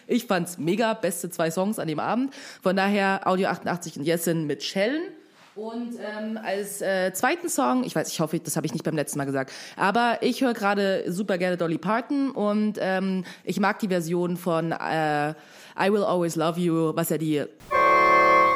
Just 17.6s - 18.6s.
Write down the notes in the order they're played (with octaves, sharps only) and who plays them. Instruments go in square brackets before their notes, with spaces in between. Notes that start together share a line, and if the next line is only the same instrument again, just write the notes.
[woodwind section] A2 F#3 C5 D5 C6 C#6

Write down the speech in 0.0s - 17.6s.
Ich fand's mega, beste zwei Songs an dem Abend. Von daher Audio 88 und Jessin mit Schellen. Und ähm, als äh, zweiten Song, ich weiß, ich hoffe, das habe ich nicht beim letzten Mal gesagt, aber ich höre gerade super gerne Dolly Parton und ähm, ich mag die Version von äh, I Will Always Love You, was ja die